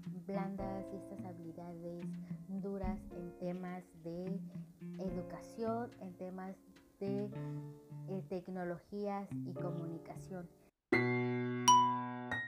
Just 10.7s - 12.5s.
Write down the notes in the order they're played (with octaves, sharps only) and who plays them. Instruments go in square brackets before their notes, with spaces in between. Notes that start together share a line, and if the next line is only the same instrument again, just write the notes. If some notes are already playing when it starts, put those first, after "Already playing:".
[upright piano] B2 B6 C7
[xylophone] B5
[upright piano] A#6